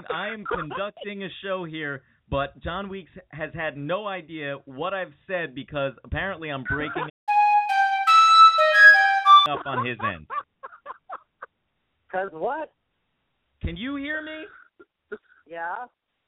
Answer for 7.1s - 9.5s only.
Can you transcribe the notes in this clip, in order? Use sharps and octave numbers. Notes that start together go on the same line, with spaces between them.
G#5
G5
E6
D#5
G#6
G5
D6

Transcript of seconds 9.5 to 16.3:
up on his end. Cause what? Can you hear me? Yeah.